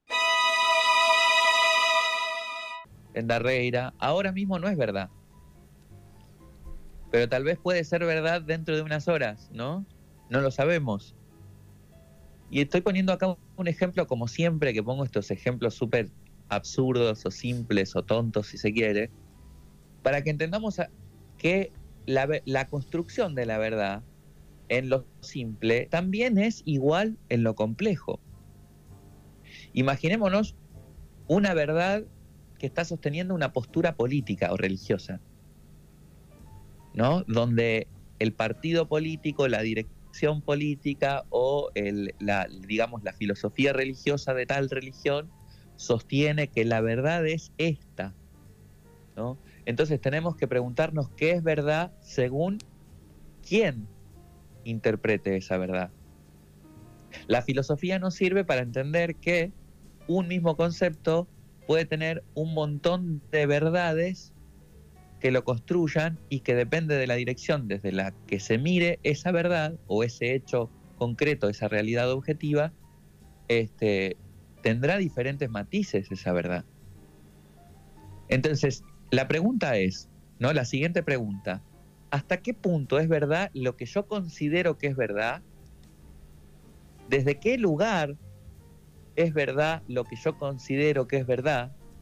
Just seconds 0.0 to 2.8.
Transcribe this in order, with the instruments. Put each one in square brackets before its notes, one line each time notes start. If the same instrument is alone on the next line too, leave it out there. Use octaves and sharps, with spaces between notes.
[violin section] E5 B5 D#6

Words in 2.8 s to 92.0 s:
en Darreira, ahora mismo no es verdad. Pero tal vez puede ser verdad dentro de unas horas, ¿no? No lo sabemos. Y estoy poniendo acá un ejemplo, como siempre que pongo estos ejemplos súper absurdos o simples o tontos, si se quiere, para que entendamos que la, la construcción de la verdad en lo simple también es igual en lo complejo. Imaginémonos una verdad que está sosteniendo una postura política o religiosa, ¿no? Donde el partido político, la dirección política o la, digamos, la filosofía religiosa de tal religión sostiene que la verdad es esta, ¿no? Entonces tenemos que preguntarnos qué es verdad según quién interprete esa verdad. La filosofía nos sirve para entender que un mismo concepto puede tener un montón de verdades que lo construyan y que depende de la dirección desde la que se mire esa verdad o ese hecho concreto, esa realidad objetiva, este, tendrá diferentes matices esa verdad. Entonces, la pregunta es, ¿no? La siguiente pregunta, ¿hasta qué punto es verdad lo que yo considero que es verdad? ¿Desde qué lugar es verdad lo que yo considero que es verdad?